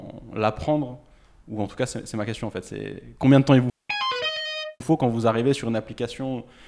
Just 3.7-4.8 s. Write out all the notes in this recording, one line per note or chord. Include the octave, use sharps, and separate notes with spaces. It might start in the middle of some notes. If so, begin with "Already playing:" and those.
G#5
C6
B4
D#5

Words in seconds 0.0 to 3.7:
l'apprendre ou en tout cas c'est ma question en fait, c'est combien de temps il vous